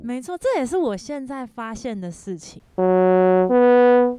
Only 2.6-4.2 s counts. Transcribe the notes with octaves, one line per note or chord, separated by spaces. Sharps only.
F#3
B3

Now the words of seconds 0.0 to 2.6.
没错，这也是我现在发现的事情。